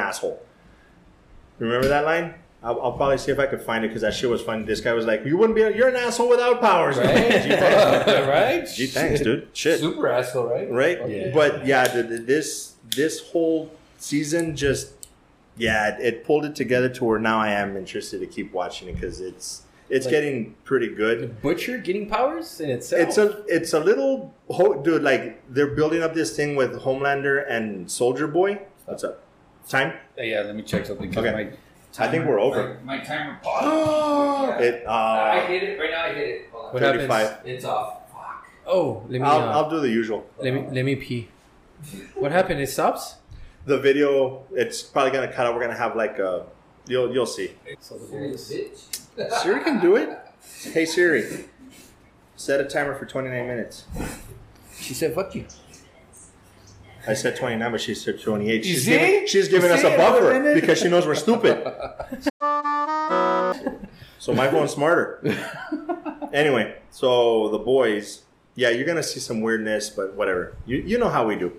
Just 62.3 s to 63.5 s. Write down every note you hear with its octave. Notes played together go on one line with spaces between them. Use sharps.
D4 D5
D4 D5
D#4 D#5
F#3 B3 E4 E5